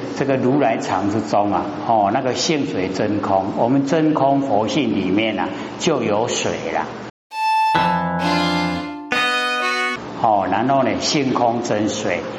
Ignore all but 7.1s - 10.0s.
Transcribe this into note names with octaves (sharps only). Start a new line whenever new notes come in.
A5
F2 E3
D4 F4
B3 D#5
F#4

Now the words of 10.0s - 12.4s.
哦然后呢性空真水，